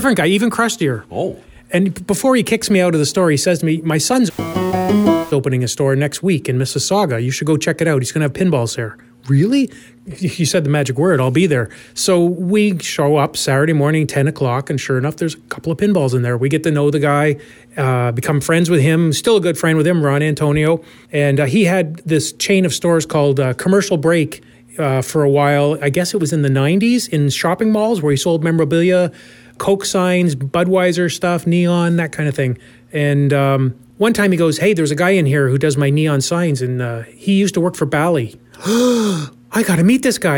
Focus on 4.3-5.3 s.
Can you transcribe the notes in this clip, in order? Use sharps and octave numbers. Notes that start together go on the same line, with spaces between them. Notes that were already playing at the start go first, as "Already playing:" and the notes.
E3 E4
F#3 F#4
F#3 F#4
G#3 G#4
E3 E4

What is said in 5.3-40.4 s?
opening a store next week in Mississauga. You should go check it out. He's going to have pinballs there. Really? You said the magic word. I'll be there. So we show up Saturday morning, 10 o'clock, and sure enough, there's a couple of pinballs in there. We get to know the guy, uh, become friends with him, still a good friend with him, Ron Antonio. And uh, he had this chain of stores called uh, Commercial Break uh, for a while. I guess it was in the 90s in shopping malls where he sold memorabilia, Coke signs, Budweiser stuff, neon, that kind of thing. And um, one time he goes, Hey, there's a guy in here who does my neon signs, and uh, he used to work for Bally. I got to meet this guy.